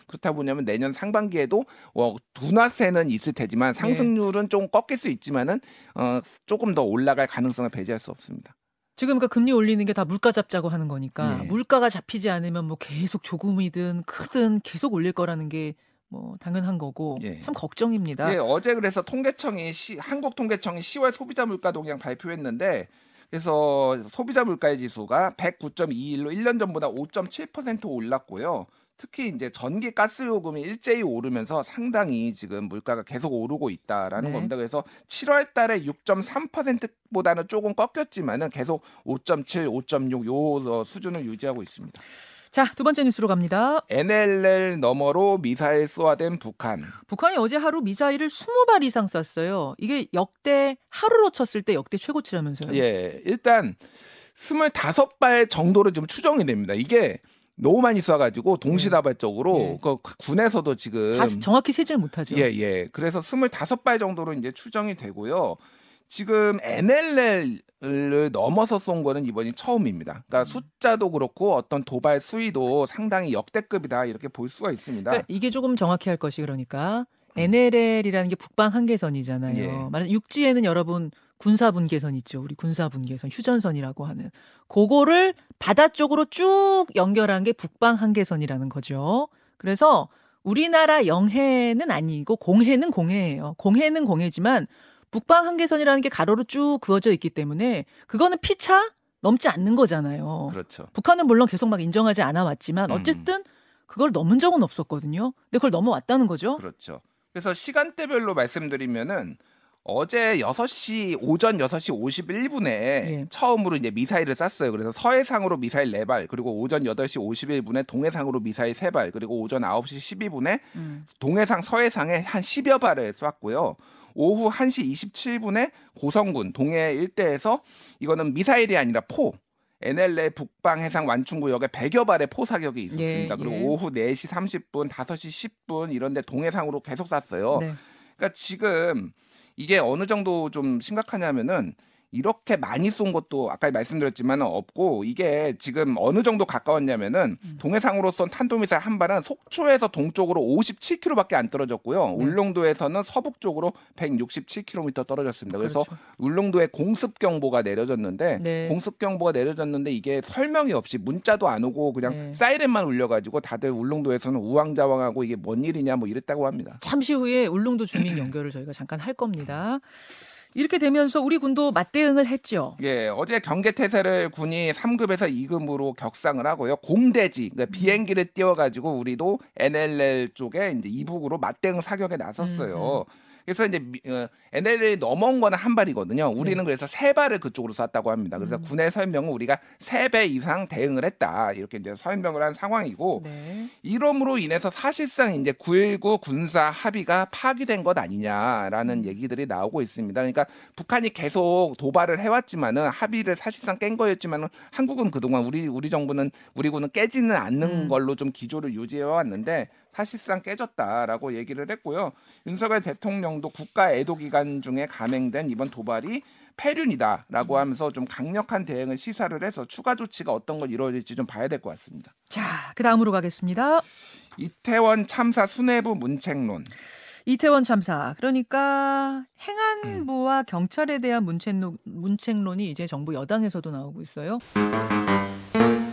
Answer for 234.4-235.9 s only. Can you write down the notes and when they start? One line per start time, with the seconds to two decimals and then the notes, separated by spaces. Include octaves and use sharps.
234.56 G#2 G#3
234.73 A2 A3
234.90 G#2 G#3
235.07 G2 G3
235.55 A3
235.60 A#2 A#3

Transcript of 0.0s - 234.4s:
그렇다 보냐면 내년 상반기에도 어, 둔화세는 있을 테지만 상승률은 좀 꺾일 수 있지만은 어, 조금 더 올라갈 가능성을 배제할 수 없습니다. 지금 그 금리 올리는 게 다 물가 잡자고 하는 거니까 예. 물가가 잡히지 않으면 뭐 계속 조금이든 크든 계속 올릴 거라는 게 뭐 당연한 거고 예. 참 걱정입니다. 예, 어제 그래서 통계청이 시, 한국 통계청이 10월 소비자 물가 동향 발표했는데 그래서 소비자 물가의 지수가 109.21로 1년 전보다 5.7% 올랐고요. 특히 이제 전기 가스 요금이 일제히 오르면서 상당히 지금 물가가 계속 오르고 있다라는 네. 겁니다. 그래서 7월 달에 6.3%보다는 조금 꺾였지만은 계속 5.7, 5.6 요 수준을 유지하고 있습니다. 자, 두 번째 뉴스로 갑니다. NLL 너머로 미사일 쏘아댄 북한. 북한이 어제 하루 미사일을 20발 이상 쐈어요. 이게 역대 하루로 쳤을 때 역대 최고치라면서요. 예, 일단 25발 정도로 좀 추정이 됩니다. 이게 너무 많이 쏴가지고 동시다발적으로 예. 그 군에서도 지금 다 정확히 세지를 못하죠. 예, 예. 그래서 25발 정도로 이제 추정이 되고요. 지금 NLL을 넘어서 쏜 거는 이번이 처음입니다. 그러니까 음. 숫자도 그렇고 어떤 도발 수위도 상당히 역대급이다 이렇게 볼 수가 있습니다. 그러니까 이게 조금 정확히 할 것이 그러니까 NLL이라는 게 북방 한계선이잖아요. 예. 말하 육지에는 여러분 군사 분계선 있죠. 우리 군사 분계선 휴전선이라고 하는 그거를 바다 쪽으로 쭉 연결한 게 북방 한계선이라는 거죠. 그래서 우리나라 영해는 아니고 공해는 공해예요. 공해는 공해지만 북방 한계선이라는 게 가로로 쭉 그어져 있기 때문에 그거는 피차 넘지 않는 거잖아요. 그렇죠. 북한은 물론 계속 막 인정하지 않아 왔지만 음. 어쨌든 그걸 넘은 적은 없었거든요. 근데 그걸 넘어왔다는 거죠. 그렇죠. 그래서 시간대별로 말씀드리면은 어제 6시 오전 6시 51분에 예. 처음으로 이제 미사일을 쐈어요. 그래서 서해상으로 미사일 4발, 그리고 오전 8시 51분에 동해상으로 미사일 3발, 그리고 오전 9시 12분에 음. 동해상 서해상에 한 10여 발을 쐈고요. 오후 1시 27분에 고성군 동해 일대에서 이거는 미사일이 아니라 포 NLL 북방 해상 완충 구역에 100여 발의 포 사격이 있었습니다. 예, 그리고 예. 오후 4시 30분, 5시 10분 이런 데 동해상으로 계속 쐈어요. 네. 그러니까 지금 이게 어느 정도 좀 심각하냐면은 이렇게 많이 쏜 것도 아까 말씀드렸지만 없고 이게 지금 어느 정도 가까웠냐면은 음. 동해상으로 쏜 탄도미사일 한 발은 속초에서 동쪽으로 57km밖에 안 떨어졌고요. 네. 울릉도에서는 서북 쪽으로 167km 떨어졌습니다. 그래서 그렇죠. 울릉도에 공습 경보가 내려졌는데 네. 공습 경보가 내려졌는데 이게 설명이 없이 문자도 안 오고 그냥 네. 사이렌만 울려가지고 다들 울릉도에서는 우왕좌왕하고 이게 뭔 일이냐 뭐 이랬다고 합니다. 잠시 후에 울릉도 주민 연결을 저희가 잠깐 할 겁니다. 이렇게 되면서 우리 군도 맞대응을 했죠. 예, 어제 경계 태세를 군이 3급에서 2급으로 격상을 하고요. 공대지, 그러니까 비행기를 띄워가지고 우리도 NLL 쪽에 이제 이북으로 맞대응 사격에 나섰어요. 그래서 이제 미- 어, NLL이 넘어온 거는 한 발이거든요. 우리는 그래서 세 발을 그쪽으로 쐈다고 합니다. 그래서 군의 설명은 우리가 세 배 이상 대응을 했다. 이렇게 이제 설명을 한 상황이고 네. 이럼으로 인해서 사실상 이제 9.19 군사 합의가 파기된 것 아니냐라는 얘기들이 나오고 있습니다. 그러니까 북한이 계속 도발을 해왔지만은 합의를 사실상 깬 거였지만은 한국은 그동안 우리 우리 정부는 우리 군은 깨지는 않는 음. 걸로 좀 기조를 유지해 왔는데 사실상 깨졌다라고 얘기를 했고요. 윤석열 대통령도 국가 애도 기간 중에 감행된 이번 도발이 폐륜이다라고 하면서 좀 강력한 대응을 시사를 해서 추가 조치가 어떤 걸 이루어질지 좀 봐야 될 것 같습니다. 자, 그 다음으로 가겠습니다. 이태원 참사 수뇌부 문책론. 이태원 참사. 그러니까 행안부와 경찰에 대한 문책론, 문책론이 이제 정부 여당에서도 나오고 있어요.